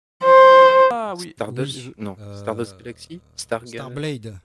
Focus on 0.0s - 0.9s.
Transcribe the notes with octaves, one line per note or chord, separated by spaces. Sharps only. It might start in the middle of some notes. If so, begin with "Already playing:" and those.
C5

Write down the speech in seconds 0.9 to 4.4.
Ah, oui. Stardust Oui, Non, euh, Stardust Galaxy Star Starblade.